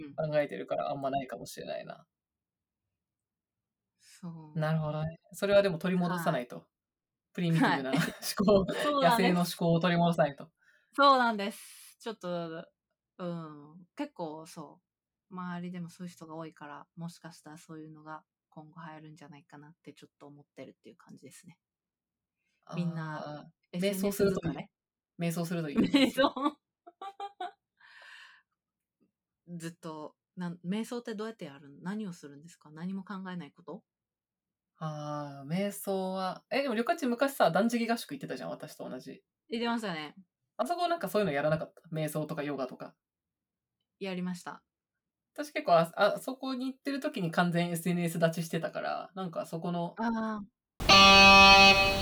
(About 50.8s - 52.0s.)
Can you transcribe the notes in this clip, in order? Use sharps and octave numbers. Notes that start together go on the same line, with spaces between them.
G4 D5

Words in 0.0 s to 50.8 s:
考えてるから、あんまないかもしれないな。そう。なるほどね。それはでも取り戻さないと。プリミティブな 思考、野生の思考を取り戻さないと。そうなんです。ちょっと、うん。結構そう。周りでもそういう人が多いから、もしかしたらそういうのが今後流行るんじゃないかなってちょっと思ってるっていう感じですね。みんな瞑想するといい SNS ね。瞑想するといい瞑ね。想ずっとなん、瞑想ってどうやってやるの？何をするんですか？何も考えないこと？ああ、瞑想は、え、でも、旅客地昔さ、断食合宿行ってたじゃん、私と同じ。言ってましたね。あそこなんかそういうのやらなかった？瞑想とかヨガとか。やりました。私結構あ、あそこに行ってる時に完全 SNS 立ちしてたから、なんかそこの、ああ。